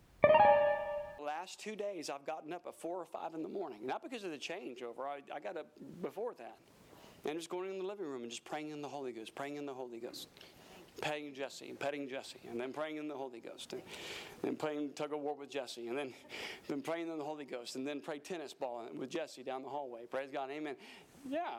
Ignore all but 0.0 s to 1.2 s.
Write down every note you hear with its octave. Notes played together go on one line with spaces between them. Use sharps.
D5
D#5
A#5
G#5
D5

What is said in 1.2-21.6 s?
last two days, I've gotten up at four or five in the morning. Not because of the changeover, I, I got up before that. And just going in the living room and just praying in the Holy Ghost, praying in the Holy Ghost. Petting Jesse and petting Jesse, and then praying in the Holy Ghost, and then playing tug of war with Jesse, and then, then praying in the Holy Ghost, and then play tennis ball with Jesse down the hallway. Praise God, amen. Yeah,